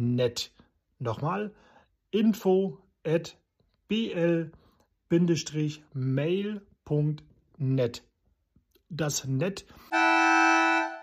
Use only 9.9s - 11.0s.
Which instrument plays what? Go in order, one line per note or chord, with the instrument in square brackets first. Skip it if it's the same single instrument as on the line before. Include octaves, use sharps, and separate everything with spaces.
[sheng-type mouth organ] E4 F#5 G5 A5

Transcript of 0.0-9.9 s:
Nochmal info at bl-mail.net. Das Net